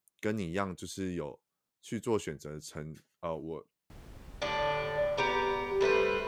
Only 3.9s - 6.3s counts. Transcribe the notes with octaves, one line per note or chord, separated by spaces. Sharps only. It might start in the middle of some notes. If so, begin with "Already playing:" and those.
A2 D3 D4 G4
B3 G4 F#5 A#5
G3 A3 B4 C5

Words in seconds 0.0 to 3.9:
跟你一样，就是有。去做选择成呃，我